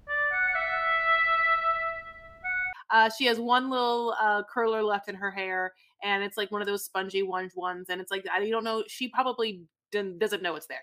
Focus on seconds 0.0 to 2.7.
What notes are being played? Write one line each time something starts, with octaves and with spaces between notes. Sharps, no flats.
D5
F#5
F#5
E5
F#5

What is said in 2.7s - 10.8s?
Uh she has one little uh curler left in her hair, and it's like one of those spongy ones ones, and it's like I don't know, she probably doesn't know it's there.